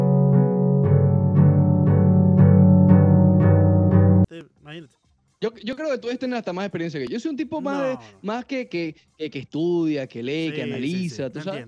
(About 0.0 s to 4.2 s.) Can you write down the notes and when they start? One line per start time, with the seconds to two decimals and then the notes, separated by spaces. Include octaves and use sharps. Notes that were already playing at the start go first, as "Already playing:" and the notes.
Already playing: C#3 F#3 B3
0.32 C#3 F#3 B3
0.83 G2 D3 F#3 A3
1.35 G2 D3 F#3 A3
1.86 G2 D3 F#3 A3
2.37 G2 D3 F#3 A3
2.89 G2 D#3 F#3
3.40 G2 D#3 F#3
3.91 G2 D#3 F#3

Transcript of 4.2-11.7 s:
Te- imagínate. Yo, yo creo que tú debes tener hasta más experiencia que yo. Yo soy un tipo más, No, de- no. más que, que, que, que estudia, que lee, que analiza, sí, ¿tú sabes?